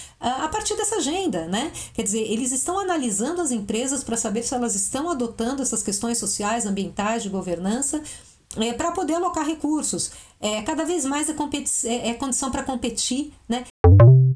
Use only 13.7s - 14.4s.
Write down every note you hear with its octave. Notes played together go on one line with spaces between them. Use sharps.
F2
G2
A#2
C3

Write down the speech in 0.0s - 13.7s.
a partir dessa agenda, né? Quer dizer, eles estão analisando as empresas para saber se elas estão adotando essas questões sociais, ambientais, de governança. É, para poder alocar recursos. É, cada vez mais é, é, é condição para competir, né?